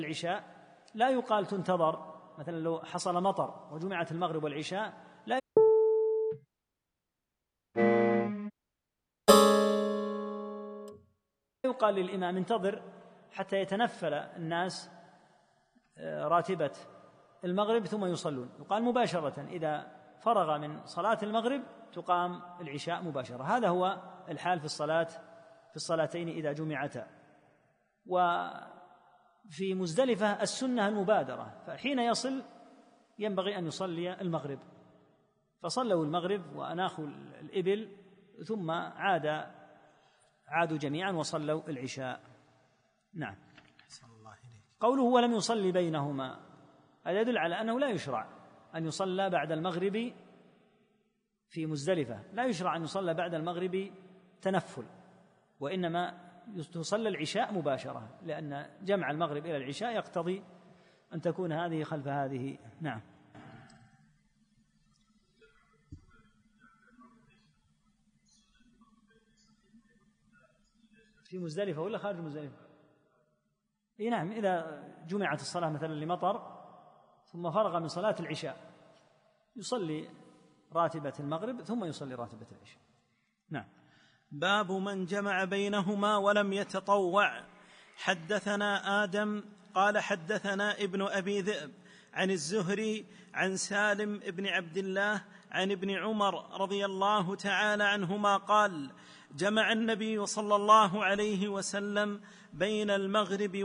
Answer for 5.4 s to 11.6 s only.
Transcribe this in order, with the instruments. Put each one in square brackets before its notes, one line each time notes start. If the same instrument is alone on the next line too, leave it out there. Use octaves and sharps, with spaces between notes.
[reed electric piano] A4
[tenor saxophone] A#2 [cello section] G#3
[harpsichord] G#3 C#4 A4 D5 D#5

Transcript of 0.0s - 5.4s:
العشاء لا يقال تنتظر مثلا لو حصل مطر وجمعت المغرب والعشاء لا